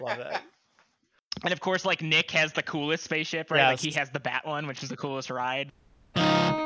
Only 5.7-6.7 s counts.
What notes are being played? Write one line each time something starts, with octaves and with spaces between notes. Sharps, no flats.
C#2 F3 D#4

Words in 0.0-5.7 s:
love that And of course, like Nick has the coolest spaceship, right? Like he has the Bat one, which is the coolest ride.